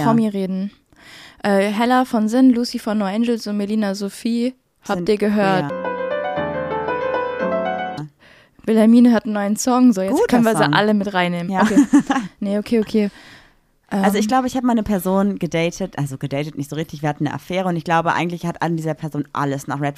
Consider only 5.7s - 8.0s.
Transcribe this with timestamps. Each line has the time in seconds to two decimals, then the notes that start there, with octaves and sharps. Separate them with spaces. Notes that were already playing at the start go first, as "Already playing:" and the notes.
Already playing: F#2 F#3 C4 B4 C5
5.85 B4
5.98 C5
6.11 D5
6.24 F#5
6.36 E2 D3 A3 D5
6.54 C5
6.71 A4
6.88 B4
7.01 C5
7.14 B4
7.39 F#2 F#3 A3 C4 C5
7.52 E5
7.65 F#5
7.78 F#5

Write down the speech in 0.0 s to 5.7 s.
Promi reden. Äh, Hella von Sinn, Lucy von No Angels und Melina Sophie. Habt Sind ihr gehört?